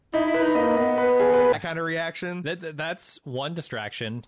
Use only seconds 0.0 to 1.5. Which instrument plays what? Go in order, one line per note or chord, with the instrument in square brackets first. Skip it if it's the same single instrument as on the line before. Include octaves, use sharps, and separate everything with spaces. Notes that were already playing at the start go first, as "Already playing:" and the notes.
[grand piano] D#4 [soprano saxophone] E4
[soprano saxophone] E4
[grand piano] B4
[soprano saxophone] D#4
[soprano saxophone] A#3 [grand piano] D#5
[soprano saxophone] B3 [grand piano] D#5
[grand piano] B4
G#4
B4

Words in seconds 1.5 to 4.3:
that kind of reaction. That, that- that's one distraction.